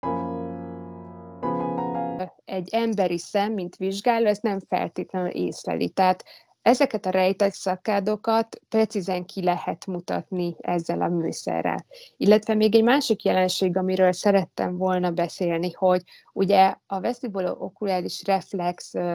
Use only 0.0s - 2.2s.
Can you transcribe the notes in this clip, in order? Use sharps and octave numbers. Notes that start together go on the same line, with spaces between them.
F#2 F3 A#3 G#5 B5
C#3 F3 B3 G#5 B5
G#5 B5
F#5 A#5
F5 G#5